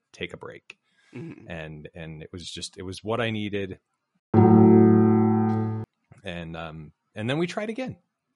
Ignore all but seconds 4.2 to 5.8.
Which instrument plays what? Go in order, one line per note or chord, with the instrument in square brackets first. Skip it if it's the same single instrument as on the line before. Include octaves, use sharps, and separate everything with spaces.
[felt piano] A2 F#3